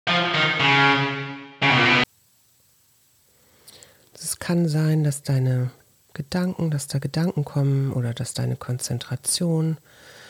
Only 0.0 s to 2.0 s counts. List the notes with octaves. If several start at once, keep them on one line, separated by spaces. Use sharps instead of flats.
F3
D#3
C#3
C#3
B2
A#2
B2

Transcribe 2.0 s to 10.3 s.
Es kann sein, dass deine Gedanken, dass da Gedanken kommen oder dass deine Konzentration